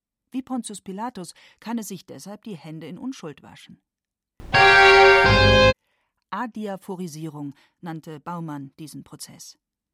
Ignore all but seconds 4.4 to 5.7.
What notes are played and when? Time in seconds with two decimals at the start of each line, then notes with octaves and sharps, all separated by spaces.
4.55 G4 C#5 F5 G5 A#5
5.26 G#1 G2 C5 G#5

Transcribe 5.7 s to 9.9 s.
Adiaphorisierung nannte Baumann diesen Prozess.